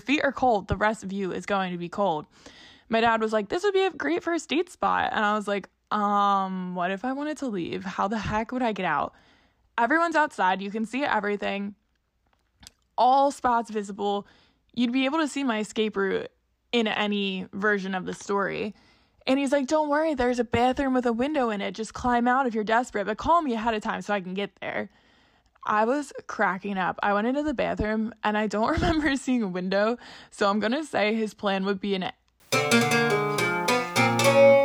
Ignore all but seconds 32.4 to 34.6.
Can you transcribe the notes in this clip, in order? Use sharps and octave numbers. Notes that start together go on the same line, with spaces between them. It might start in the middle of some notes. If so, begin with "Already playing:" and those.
D3 C4
A#3
D3
A#3
G#3
F3
F3 B3
A#2 C4
D4
A#2 C#4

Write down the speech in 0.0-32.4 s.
feet are cold, the rest of you is going to be cold. My dad was like, This would be a great first date spot. And I was like, Um, what if I wanted to leave? How the heck would I get out? Everyone's outside. You can see everything, all spots visible. You'd be able to see my escape route in any version of the story. And he's like, Don't worry, there's a bathroom with a window in it. Just climb out if you're desperate, but call me ahead of time so I can get there. I was cracking up. I went into the bathroom and I don't remember seeing a window. So I'm going to say his plan would be an,